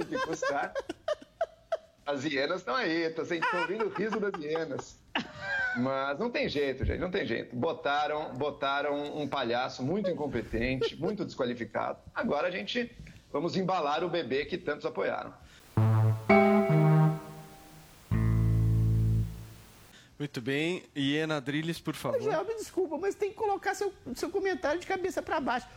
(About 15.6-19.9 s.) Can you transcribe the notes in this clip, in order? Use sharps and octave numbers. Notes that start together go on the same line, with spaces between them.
A2
G#3 G4 E5 C#7
D#3
A1 A2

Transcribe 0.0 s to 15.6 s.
que custar. As hienas estão aí, tô sentindo ouvindo o riso das hienas. Mas não tem jeito, gente, não tem jeito. Botaram, botaram um palhaço muito incompetente, muito desqualificado. Agora a gente vamos embalar o bebê que tantos apoiaram.